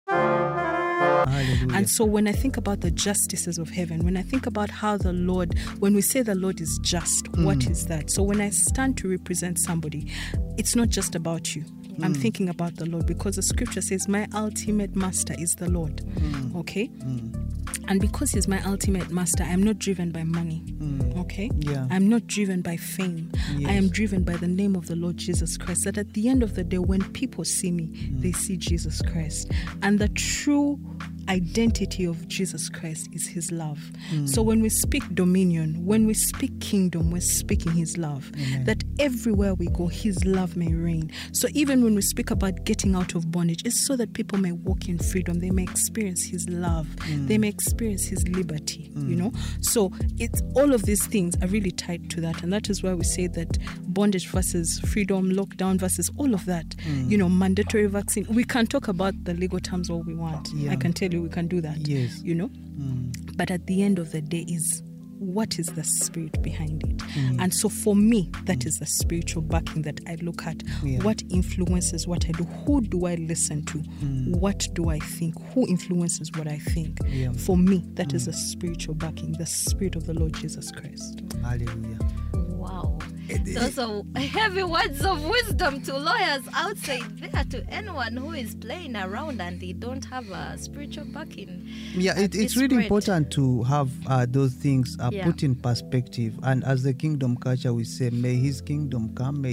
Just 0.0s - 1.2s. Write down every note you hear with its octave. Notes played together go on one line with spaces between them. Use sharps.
G4
D2 D3 F3 F4
F4
E4
F4
D3 F3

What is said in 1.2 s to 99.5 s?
Hallelujah. And so when I think about the justices of heaven, when I think about how the Lord, when we say the Lord is just, what hmm. is that? So when I stand to represent somebody, it's not just about you. I'm mm. thinking about the Lord because the scripture says, My ultimate master is the Lord. Mm. Okay? Mm. And because he's my ultimate master, I'm not driven by money. Mm. Okay? Yeah. I'm not driven by fame. I am driven by the name of the Lord Jesus Christ. That at the end of the day, when people see me, mm. they see Jesus Christ. And the true identity of Jesus Christ is his love. Mm. So when we speak dominion, when we speak kingdom, we're speaking his love. That everywhere we go, his love may reign. So even when we speak about getting out of bondage, it's so that people may walk in freedom. They may experience his love. They may experience his liberty, you know? So it's all of these things are really tied to that. And that is why we say that bondage versus freedom, lockdown versus all of that, mm. you know, mandatory vaccine. We can talk about the legal terms all we want. Yeah. I can tell you we can do that. Yes. You know? Mm. But at the end of the day is what is the spirit behind it? Mm. And so for me, that is the spiritual backing that I look at. Yeah. What influences what I do? Who do I listen to? Mm. What do I think? Who influences what I think? Yeah. For me, that is mm. the spiritual backing, the spirit of the Lord Jesus Christ. Hallelujah. Wow. Those are heavy words of wisdom to lawyers outside there, to anyone who is playing around and they don't have a spiritual backing. yeah it, it's really important to have uh, those things uh, Yeah. put in perspective and as the kingdom culture we say may his kingdom come may